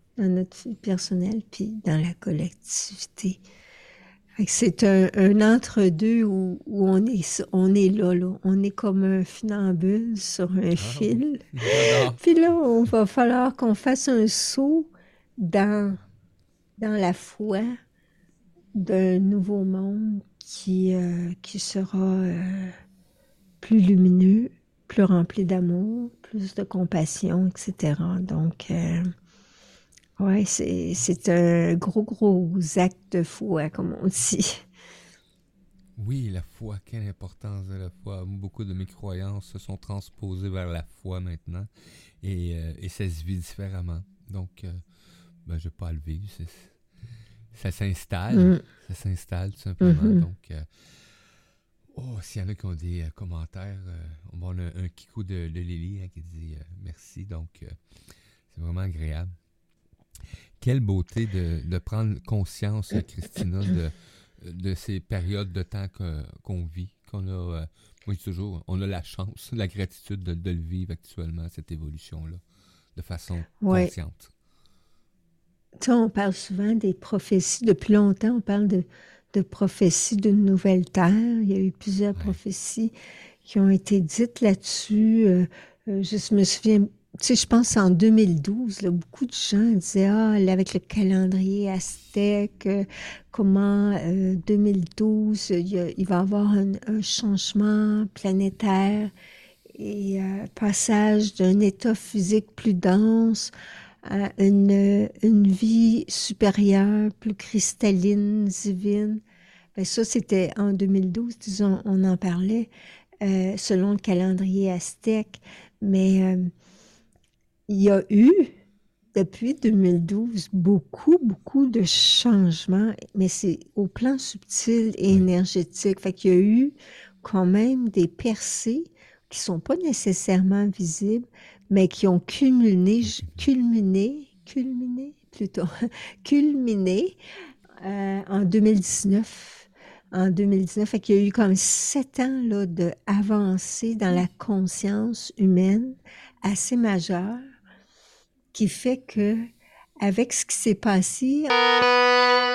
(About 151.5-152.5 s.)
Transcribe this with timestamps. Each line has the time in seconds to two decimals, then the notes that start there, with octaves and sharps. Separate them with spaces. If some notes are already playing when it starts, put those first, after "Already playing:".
Already playing: B3 A#4
151.82 B4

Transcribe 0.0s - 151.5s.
dans notre vie personnelle, puis dans la collectivité. C'est un, un entre-deux où, où, on est on est là, là. On est comme un funambule sur un ah, fil. Puis là, on va falloir qu'on fasse un saut dans, dans la foi d'un nouveau monde qui, euh, qui sera euh, plus lumineux, plus rempli d'amour, plus de compassion, etc. Donc, euh, ouais, c'est, un gros, gros acte de foi, comme on dit. Oui, la foi, quelle importance de la foi. Beaucoup de mes croyances se sont transposées vers la foi maintenant et, et ça se vit différemment. Donc, ben, je vais pas le vivre. Ça s'installe. Mm. Ça s'installe tout simplement. Mm-hmm. Donc, euh, oh, s'il y en a qui ont des euh, commentaires, euh, on a un, kikou de, de Lily hein, qui dit merci. Donc, c'est vraiment agréable. Quelle beauté de, de prendre conscience, Christina, de, de ces périodes de temps qu'on vit, qu'on a, moi toujours, on a la chance, la gratitude de, de le vivre actuellement, cette évolution-là, de façon consciente on parle souvent des prophéties. Depuis longtemps, on parle de, de prophéties d'une nouvelle terre. Il y a eu plusieurs prophéties qui ont été dites là-dessus. Euh, euh, je me souviens, tu sais, je pense en 2012, là, beaucoup de gens disaient, ah, avec le calendrier aztèque, euh, comment 2012, il, il, va y avoir un, un changement planétaire et passage d'un état physique plus dense une, une vie supérieure, plus cristalline, divine. Ben ça, c'était en 2012, disons, on en parlait euh, selon le calendrier aztèque. Mais euh, il y a eu, depuis 2012, beaucoup, beaucoup de changements, mais c'est au plan subtil et énergétique. Fait qu'il y a eu quand même des percées qui sont pas nécessairement visibles, mais qui ont culminé, culminé, culminé plutôt, culminé euh, en 2019. En 2019, fait qu'il y a eu comme sept ans là de dans la conscience humaine assez majeure, qui fait que avec ce qui s'est passé